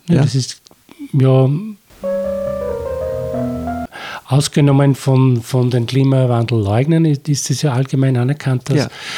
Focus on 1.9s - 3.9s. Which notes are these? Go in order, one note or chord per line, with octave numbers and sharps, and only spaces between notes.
G3 C#5
D2 D5
C3 D5
B4
E2 A#4
E2 C5
D#5
B2
B3 E5
E2
F5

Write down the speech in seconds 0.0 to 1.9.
Ja, ja. Das ist ja